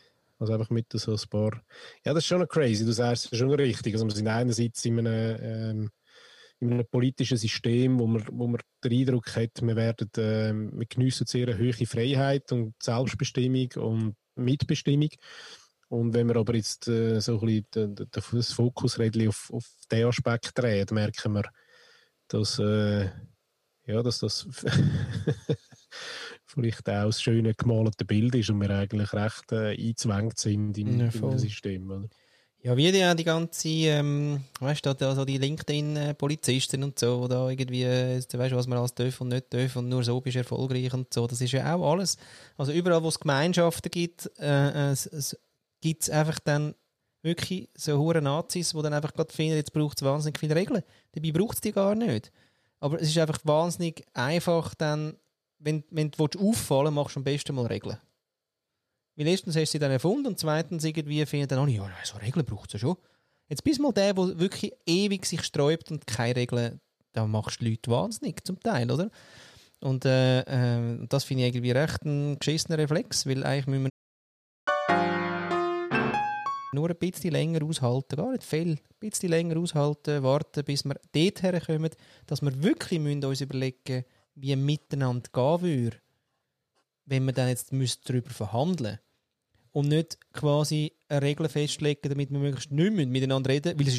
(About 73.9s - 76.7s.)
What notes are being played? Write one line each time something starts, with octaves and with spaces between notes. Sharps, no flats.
D5 F#5 C#6 F#6
G2 F3 F5 G#5 A#6
F4 D#6
G1 C#2 B2 A3 G6 E7
G#5
C#6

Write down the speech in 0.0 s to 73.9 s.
Also einfach mit so ein paar... Ja, das ist schon crazy, du sagst, ist schon richtig. Also wir sind einerseits in einem, ähm, in einem politischen System, wo man, wo man den Eindruck hat, wir werden, ähm, wir geniessen sehr eine hohe Freiheit und Selbstbestimmung und Mitbestimmung. Und wenn wir aber jetzt äh, so ein bisschen das Fokusrädchen auf, auf den Aspekt drehen, merken wir, dass, äh, ja, dass das vielleicht auch das schöne gemalte Bild ist und wir eigentlich recht äh, eingezwängt sind im, Ja, dem System. Oder? Ja, wie die, die ganze, ähm, weißt du, da, so die LinkedIn-Polizisten und so, wo da irgendwie, äh, weißt du, was man alles darf und nicht darf und nur so bist du erfolgreich und so, das ist ja auch alles. Also überall, wo es Gemeinschaften gibt, äh, äh, es, es gibt es einfach dann wirklich so hure Nazis, die dann einfach gerade finden, jetzt braucht es wahnsinnig viele Regeln. Dabei braucht es die gar nicht. Aber es ist einfach wahnsinnig einfach dann, wenn, wenn du willst auffallen machst du am besten mal Regeln. Weil erstens hast du sie dann erfunden und zweitens irgendwie finden dann alle, ja, so Regeln braucht es ja schon. Jetzt bist mal der, der wirklich ewig sich sträubt und keine Regeln, da machst du die Leute wahnsinnig zum Teil, oder? Und äh, äh, das finde ich irgendwie recht ein geschissener Reflex, weil eigentlich müssen wir